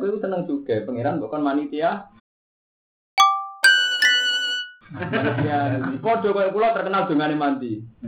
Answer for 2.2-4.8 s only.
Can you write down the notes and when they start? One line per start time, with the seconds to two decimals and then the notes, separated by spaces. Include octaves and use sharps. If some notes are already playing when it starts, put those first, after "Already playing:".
3.18 G5 D6
3.64 F#6 G6
4.02 F#6 A6 B6